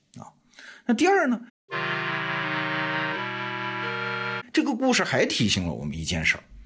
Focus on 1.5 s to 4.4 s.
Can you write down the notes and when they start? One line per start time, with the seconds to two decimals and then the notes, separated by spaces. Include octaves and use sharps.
1.71 C3 D#3 F#3 F4
2.07 E4
2.41 D#4
3.11 B2 G3 E4
3.82 A#4